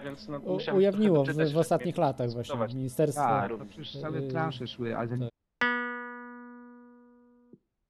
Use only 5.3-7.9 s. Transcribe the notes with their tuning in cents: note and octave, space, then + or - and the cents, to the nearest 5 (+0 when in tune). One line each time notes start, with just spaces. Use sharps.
B3 -30